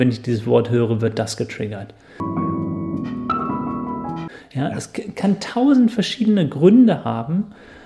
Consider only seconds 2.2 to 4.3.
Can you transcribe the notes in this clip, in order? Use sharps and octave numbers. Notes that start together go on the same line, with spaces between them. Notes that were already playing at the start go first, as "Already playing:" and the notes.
Already playing: G#1 F#2 E3 B5 C#6
G#1 F#2 E3 C#6
C#2 B2
E6
C#6
C#2 B2 B5
C#6
B5
E3 G#5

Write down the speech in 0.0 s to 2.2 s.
wenn ich dieses Wort höre, wird das getriggert.